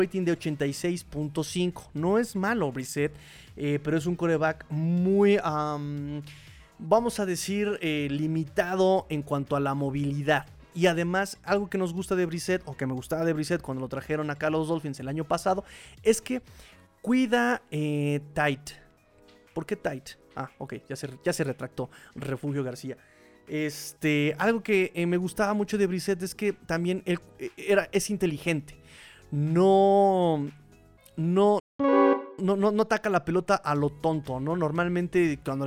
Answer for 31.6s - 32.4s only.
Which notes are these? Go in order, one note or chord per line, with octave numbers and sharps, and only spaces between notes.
C#4 G4 B4 C#5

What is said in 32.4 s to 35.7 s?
no, no, no la pelota a lo tonto, ¿no? Normalmente cuando